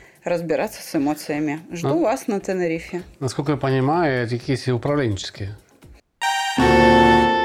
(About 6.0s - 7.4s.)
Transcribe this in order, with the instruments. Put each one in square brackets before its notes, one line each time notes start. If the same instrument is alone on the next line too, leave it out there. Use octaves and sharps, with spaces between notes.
[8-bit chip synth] G5 A#5
[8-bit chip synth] D2 F#4 [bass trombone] A#2 [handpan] C4 [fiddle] A4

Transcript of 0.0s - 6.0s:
разбираться с эмоциями. Жду ну, вас на Тенерифе. Насколько я понимаю, эти кейсы управленческие.